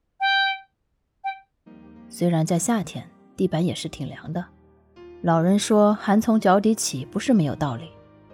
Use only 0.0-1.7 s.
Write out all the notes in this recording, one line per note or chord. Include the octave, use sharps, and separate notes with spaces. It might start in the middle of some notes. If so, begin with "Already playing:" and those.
G5
G5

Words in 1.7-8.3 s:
虽然在夏天，地板也是挺凉的。老人说寒从脚底起，不是没有道理。